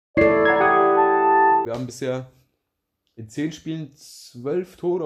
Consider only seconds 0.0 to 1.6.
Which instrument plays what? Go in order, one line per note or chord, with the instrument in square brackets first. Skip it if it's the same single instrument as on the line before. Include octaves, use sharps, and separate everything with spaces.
[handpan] E4 A4 [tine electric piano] C#5 C7 [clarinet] D5
[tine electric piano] F#5 A#5 G#6
G4 F#5 D#6
[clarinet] A5